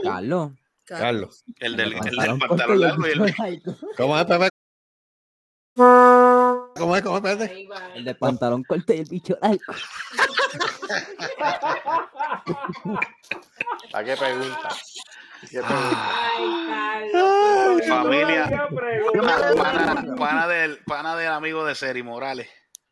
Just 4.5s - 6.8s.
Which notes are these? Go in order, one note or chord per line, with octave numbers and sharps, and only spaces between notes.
B3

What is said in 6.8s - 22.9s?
¿Cómo es? ¿Cómo es, Pepe? El del pantalón corto y el bicho largo. ¿Para qué pregunta? ¿Qué Ay, Carlos. familia. Pana, pana del, pana del amigo de Seri Morales.